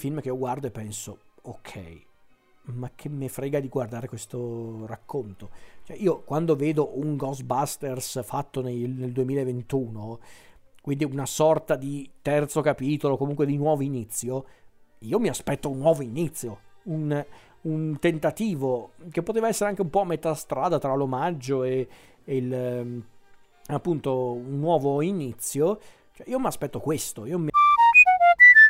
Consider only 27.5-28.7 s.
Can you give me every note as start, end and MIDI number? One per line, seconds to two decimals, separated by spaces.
27.55 27.75 86
27.78 27.92 82
27.94 28.02 99
28.06 28.18 78
28.20 28.32 77
28.40 28.54 95
28.55 28.65 93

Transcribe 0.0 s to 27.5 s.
film che io guardo e penso, ok, ma che me frega di guardare questo racconto. Cioè, io quando vedo un Ghostbusters fatto nel, nel 2021, quindi una sorta di terzo capitolo, comunque di nuovo inizio, io mi aspetto un nuovo inizio, un, un tentativo che poteva essere anche un po' a metà strada tra l'omaggio e, e il, ehm, appunto un nuovo inizio. Cioè, io mi aspetto questo, io mi